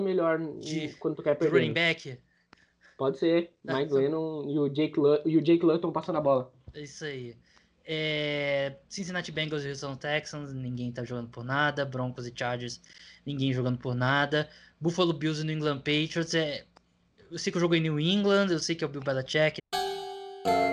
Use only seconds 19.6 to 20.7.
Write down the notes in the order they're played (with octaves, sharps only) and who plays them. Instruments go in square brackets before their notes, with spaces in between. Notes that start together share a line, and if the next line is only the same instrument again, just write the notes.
[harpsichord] G4 F#5 G#5
[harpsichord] F#2 A4 [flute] F5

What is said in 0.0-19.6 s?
melhor de, quando tu quer perder. running back? Pode ser. Ah, Mike Glennon e o Jake, e o Jake Luton passando a bola. Isso aí. É, Cincinnati Bengals e Houston Texans, ninguém tá jogando por nada. Broncos e Chargers, ninguém jogando por nada. Buffalo Bills e New England Patriots, é, eu sei que eu jogo em New England, eu sei que é o Bill Belichick